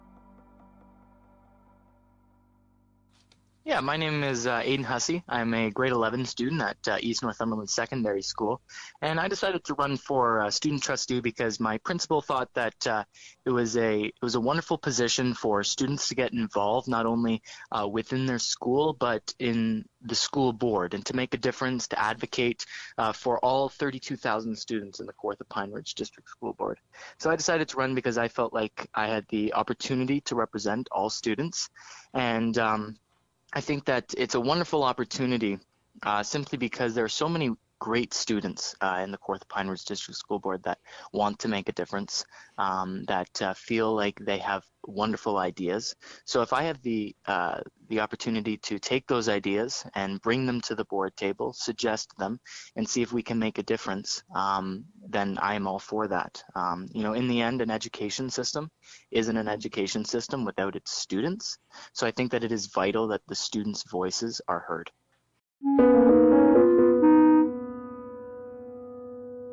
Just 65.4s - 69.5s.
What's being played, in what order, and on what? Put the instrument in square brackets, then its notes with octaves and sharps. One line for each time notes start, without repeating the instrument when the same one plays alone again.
[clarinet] C#4
[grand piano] B3
A#3
[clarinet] C#4
[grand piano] B3 [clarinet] D#4
[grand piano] C#4
[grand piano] B3 [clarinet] F4
[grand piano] B3
[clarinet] D#4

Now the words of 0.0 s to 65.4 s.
Yeah, my name is uh, Aiden Hussey. I'm a grade 11 student at uh, East Northumberland Secondary School, and I decided to run for uh, student trustee because my principal thought that uh, it was a it was a wonderful position for students to get involved not only uh, within their school but in the school board and to make a difference to advocate uh, for all 32,000 students in the Kawartha Pine Ridge District School Board. So I decided to run because I felt like I had the opportunity to represent all students and. Um, I think that it's a wonderful opportunity uh, simply because there are so many great students uh, in the Kawartha Pine Ridge District School Board that want to make a difference, um, that uh, feel like they have wonderful ideas. So if I have the uh, the opportunity to take those ideas and bring them to the board table, suggest them, and see if we can make a difference, um, then I am all for that. Um, you know, in the end, an education system isn't an education system without its students. So I think that it is vital that the students' voices are heard.